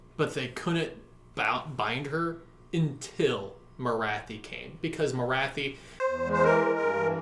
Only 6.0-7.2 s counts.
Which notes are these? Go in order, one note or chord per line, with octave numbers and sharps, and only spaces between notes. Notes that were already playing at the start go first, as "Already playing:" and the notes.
Already playing: C5
E2
G#3
C5
E3 A#4
G#3
G2
E3